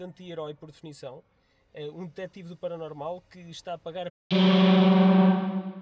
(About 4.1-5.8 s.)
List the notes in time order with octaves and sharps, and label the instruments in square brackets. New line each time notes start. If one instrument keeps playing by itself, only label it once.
[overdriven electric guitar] F#3 G3